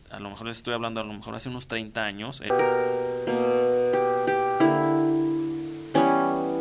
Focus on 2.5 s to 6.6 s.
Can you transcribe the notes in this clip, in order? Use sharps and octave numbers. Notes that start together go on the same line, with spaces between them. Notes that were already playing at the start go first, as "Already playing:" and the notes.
Already playing: B2 A#3 G4
A#4
B2 A#3
G4
G4
D3 A#3 E4
E3 G3 B3 C#4